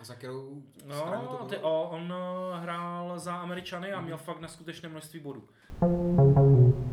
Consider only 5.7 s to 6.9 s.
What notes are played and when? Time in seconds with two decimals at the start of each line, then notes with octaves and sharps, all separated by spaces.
5.82 F3
6.18 C#3
6.36 C#3
6.55 B2